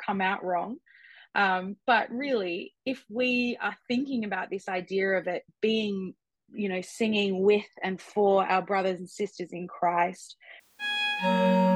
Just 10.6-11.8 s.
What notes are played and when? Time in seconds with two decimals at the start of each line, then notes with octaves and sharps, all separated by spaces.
10.80 G#5
11.21 F#3 A#3 A#5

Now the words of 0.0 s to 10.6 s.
come out wrong um, but really if we are thinking about this idea of it being you know singing with and for our brothers and sisters in christ